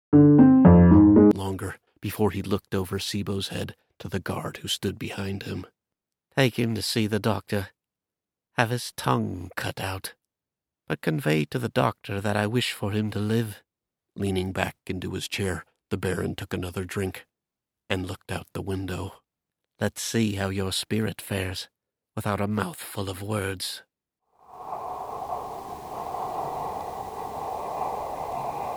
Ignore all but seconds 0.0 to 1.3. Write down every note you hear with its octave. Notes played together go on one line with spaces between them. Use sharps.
D3
C4
F2
G#2
G#3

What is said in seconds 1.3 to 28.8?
longer before he looked over Sibo's head to the guard who stood behind him. Take him to see the doctor. Have his tongue cut out. But convey to the doctor that I wish for him to live. Leaning back into his chair, the Baron took another drink and looked out the window. Let's see how your spirit fares without a mouthful of words.